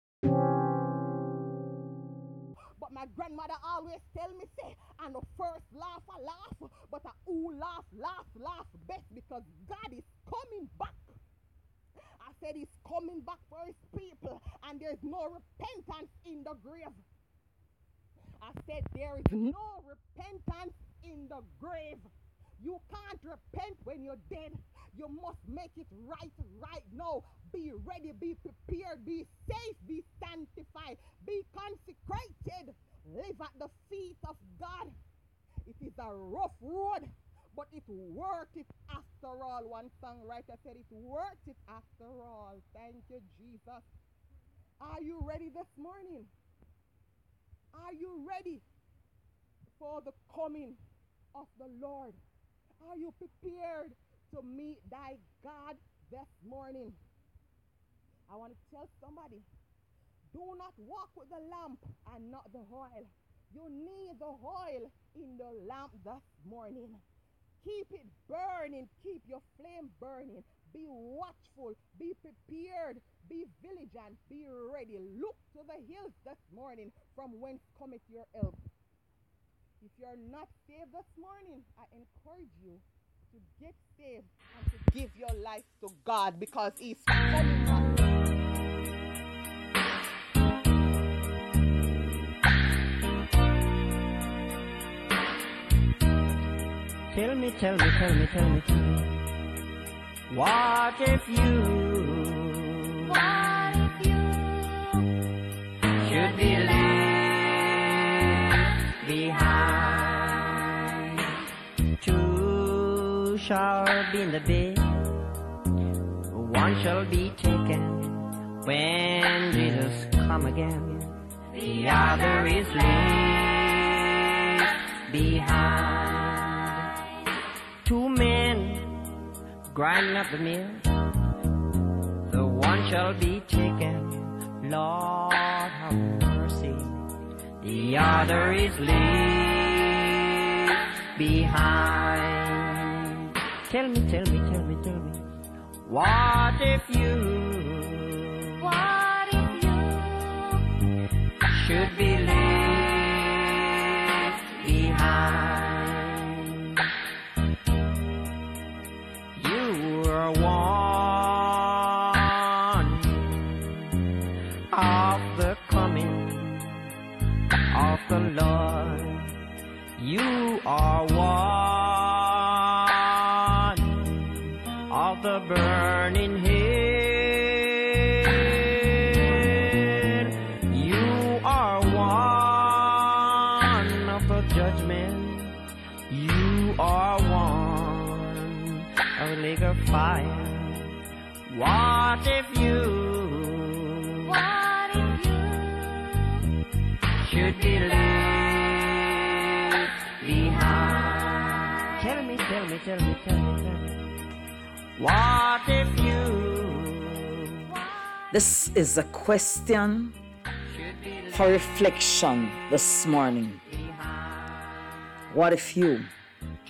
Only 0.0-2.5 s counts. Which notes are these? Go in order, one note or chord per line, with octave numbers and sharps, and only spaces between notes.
C3 E3 C4 C#4 G4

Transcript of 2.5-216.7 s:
But my grandmother always tell me, say, and the first laugh I laugh, but I who laugh, laugh, laugh best because God is coming back. I said he's coming back for his people, and there's no repentance in the grave. I said there is no repentance in the grave. You can't repent when you're dead. You must make it right right now. Be ready, be prepared, be safe, be sanctified, be consecrated. Live at the feet of God. It is a rough road, but it's worth it after all. One songwriter said it's worth it after all. Thank you, Jesus. Are you ready this morning? Are you ready for the coming of the Lord? Are you prepared to meet thy God this morning? I want to tell somebody do not walk with the lamp and not the oil. You need the oil in the lamp this morning. Keep it burning. Keep your flame burning. Be watchful. Be prepared. Be vigilant. Be ready. Look to the hills this morning from whence cometh your help. If you're not saved this morning, I encourage you to get saved and to give your life to God because He's coming back. Tell me, tell me, tell me, tell me, tell me. What if you shall be in the bed, one shall be taken when Jesus come again. The other is left behind. Two men grinding up the mill. The one shall be taken, Lord have mercy. The other is left behind. Tell me, tell me, tell me, tell me. What if you What if you should be left behind? You were one of the coming of the Lord. You are one What if you This is a question for reflection this morning. What if you